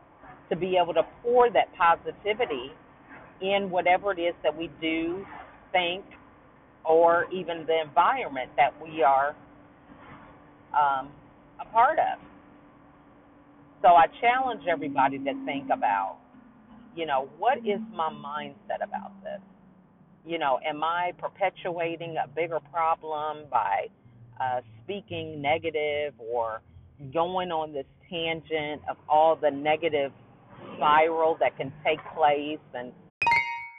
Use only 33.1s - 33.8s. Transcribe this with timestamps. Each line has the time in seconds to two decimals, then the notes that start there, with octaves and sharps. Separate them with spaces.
33.22 D#7
33.27 A#5
33.31 C7
33.36 C#7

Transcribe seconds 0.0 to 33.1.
to be able to pour that positivity in whatever it is that we do, think, or even the environment that we are um, a part of. So I challenge everybody to think about, You know, what is my mindset about this? You know, am I perpetuating a bigger problem by uh, speaking negative or going on this tangent of all the negative spiral that can take place and